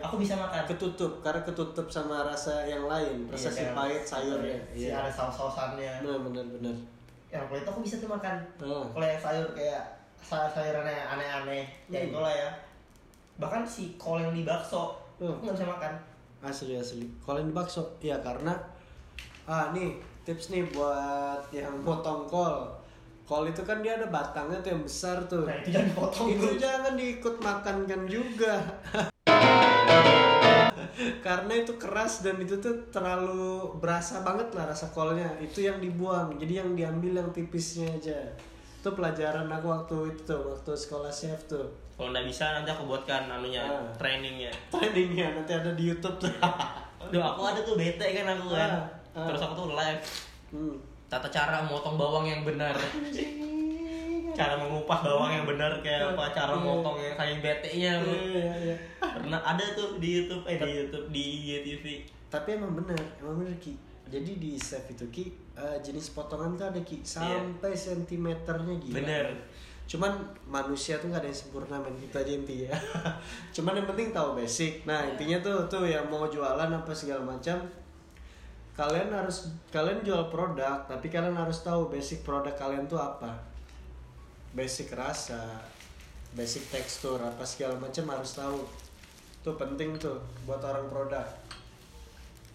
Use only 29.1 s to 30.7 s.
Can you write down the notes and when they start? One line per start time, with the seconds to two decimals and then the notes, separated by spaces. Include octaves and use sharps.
29.27 A#2 F#3 G#3 E4 A4
29.41 G#3 C4 F#4 A#4
29.62 A#2 B4
29.87 G#2 E3 A#3 B4 E5 G#5
30.04 D3 C4 A#4 B4
30.41 E3 A#3 B3 A4 D#5